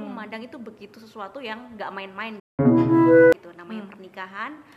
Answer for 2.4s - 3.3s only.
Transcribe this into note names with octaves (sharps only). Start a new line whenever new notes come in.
C#3
B2 E4
E4
B4